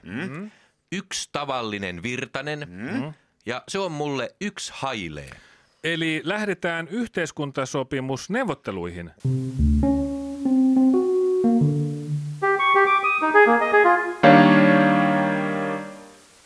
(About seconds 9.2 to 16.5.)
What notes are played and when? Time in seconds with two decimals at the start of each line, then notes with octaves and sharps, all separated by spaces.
9.25 C3
9.59 D2
9.83 C#4
10.45 C4
10.76 C4
10.94 F#4
11.44 A#3
11.61 D3
12.42 G4
12.59 C#6
12.75 G4
12.86 D6
13.03 D#6
13.22 D#4
13.34 G#4
13.47 A#3
13.61 D#5
13.73 G#4
13.85 F4
14.23 D#3 G3 A#3 D4 C#5 F5